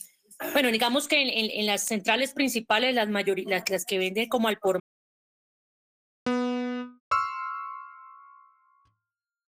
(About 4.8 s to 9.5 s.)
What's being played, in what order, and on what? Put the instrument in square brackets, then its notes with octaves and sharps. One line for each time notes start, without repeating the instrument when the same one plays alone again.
[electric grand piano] B3
C6 C#6 E6 F6